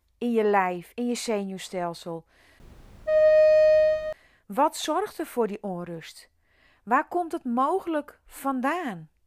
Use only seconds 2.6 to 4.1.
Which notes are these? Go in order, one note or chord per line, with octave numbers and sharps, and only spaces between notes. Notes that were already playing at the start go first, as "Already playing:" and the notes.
D#5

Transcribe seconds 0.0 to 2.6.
in je lijf, in je zenuwstelsel?